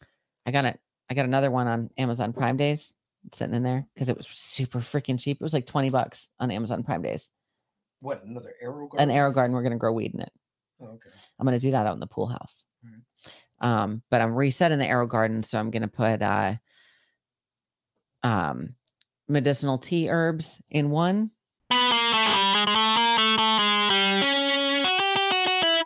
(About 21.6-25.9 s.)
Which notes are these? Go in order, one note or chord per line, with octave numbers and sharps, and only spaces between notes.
B3
A#3
A3
G#3
G3
G#3
G#3
A3
A#3
A3
A3
G#3
G3
C#4
F#4
G4
G4
F#4
F#4
E4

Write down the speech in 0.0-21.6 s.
I got it. I got another one on Amazon Prime Days sitting in there because it was super freaking cheap. It was like twenty bucks on Amazon Prime Days. What another AeroGarden An? Arrow Garden. We're gonna grow weed in it. Oh, okay. I'm gonna do that out in the pool house. Um, but I'm resetting the AeroGarden, so I'm gonna put uh, um, medicinal tea herbs in one.